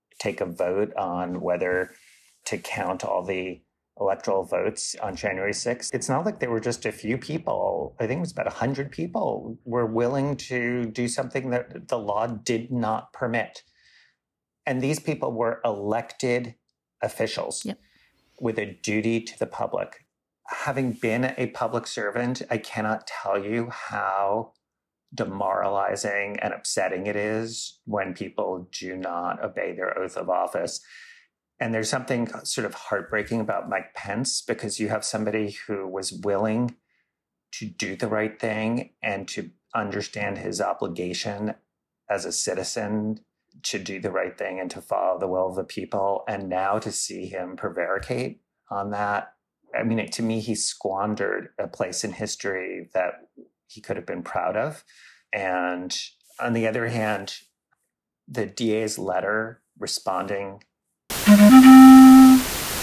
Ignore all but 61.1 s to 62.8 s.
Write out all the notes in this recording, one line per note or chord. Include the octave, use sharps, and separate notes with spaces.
G#3
G#3
C4
C4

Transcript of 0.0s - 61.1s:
take a vote on whether to count all the electoral votes on January 6th, it's not like there were just a few people. I think it was about 100 people were willing to do something that the law did not permit. And these people were elected officials. Yep with a duty to the public. Having been a public servant, I cannot tell you how demoralizing and upsetting it is when people do not obey their oath of office. And there's something sort of heartbreaking about Mike Pence because you have somebody who was willing to do the right thing and to understand his obligation as a citizen to do the right thing and to follow the will of the people. And now to see him prevaricate on that, I mean, to me, he squandered a place in history that he could have been proud of. And on the other hand, the DA's letter responding